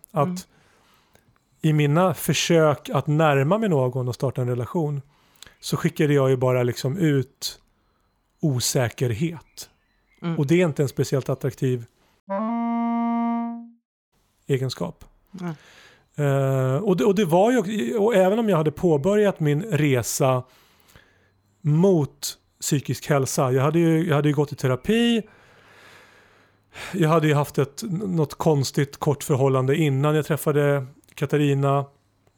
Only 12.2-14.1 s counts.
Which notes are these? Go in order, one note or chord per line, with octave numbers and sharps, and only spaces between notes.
G3
A3
A#3